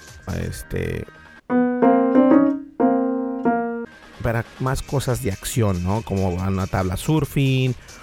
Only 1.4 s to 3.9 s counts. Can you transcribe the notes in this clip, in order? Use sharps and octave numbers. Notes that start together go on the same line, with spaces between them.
B3
A#3 C4
C4 D4
C#4 D#4
A#3 C4
A#3